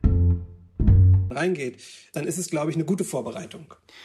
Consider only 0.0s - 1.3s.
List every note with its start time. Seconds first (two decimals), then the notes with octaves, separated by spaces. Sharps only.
0.04 F2
0.80 G#2
0.87 F#2